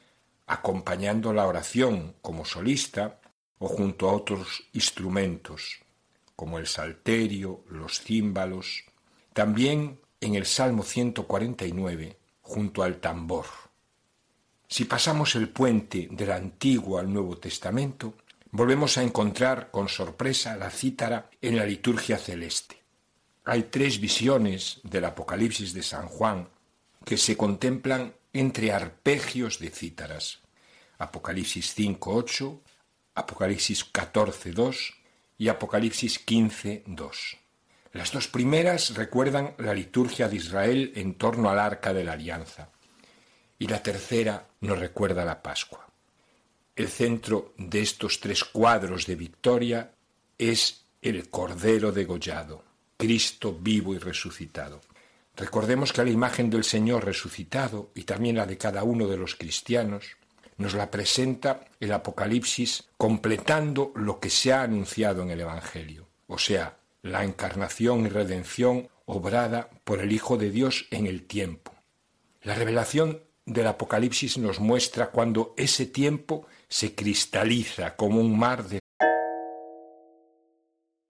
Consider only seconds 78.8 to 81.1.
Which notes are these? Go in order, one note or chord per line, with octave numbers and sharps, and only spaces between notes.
E4 A#4 C#5 D#5 E5 F#5